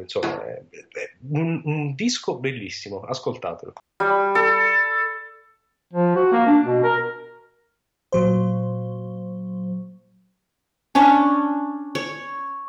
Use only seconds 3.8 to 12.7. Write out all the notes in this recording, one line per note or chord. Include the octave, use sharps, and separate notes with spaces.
G3
A4
F3
F#4
A#3
D4
B2
A#4
A#2 F#3 C5
C#4 D4 C#5
C#5